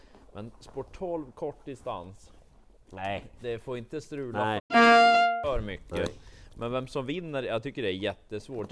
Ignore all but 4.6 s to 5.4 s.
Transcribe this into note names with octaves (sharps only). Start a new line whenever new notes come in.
A#3 F5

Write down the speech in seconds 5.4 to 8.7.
för mycket. Nej. Men vem som vinner, jag tycker det är jättesvårt.